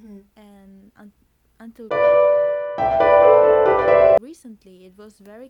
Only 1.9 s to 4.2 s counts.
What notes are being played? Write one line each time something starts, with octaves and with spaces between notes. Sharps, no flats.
B4 D5
E5 G5
B4 D5
A4 C5
A4
G4 B4
D5
C5 E5